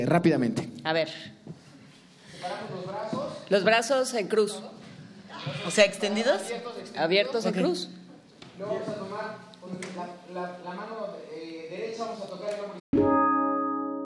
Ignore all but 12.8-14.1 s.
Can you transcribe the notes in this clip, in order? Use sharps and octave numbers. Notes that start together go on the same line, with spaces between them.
C#4 D#4 G#4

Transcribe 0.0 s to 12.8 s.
rápidamente. A ver. Los brazos en cruz. O sea, extendidos. Abiertos en cruz. Luego vamos a tomar con la, mano eh, derecha, vamos a tocar el hombro